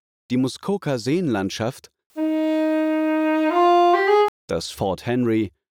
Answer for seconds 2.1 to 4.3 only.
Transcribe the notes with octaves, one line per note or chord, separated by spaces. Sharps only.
D#4
F4
G4
G#4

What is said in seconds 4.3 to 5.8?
das Fort Henry